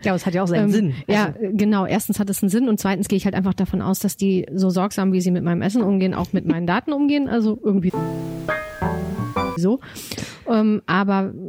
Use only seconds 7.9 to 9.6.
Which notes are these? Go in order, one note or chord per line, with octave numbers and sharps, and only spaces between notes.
C3 E3 A4
D#5 G6 G#6 C7
E2 E3 F#3 G3 A3
A#2 D4 C#6
F1 F#2 F3 G3 C4 B4 D6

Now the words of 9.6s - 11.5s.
so. Ähm, aber,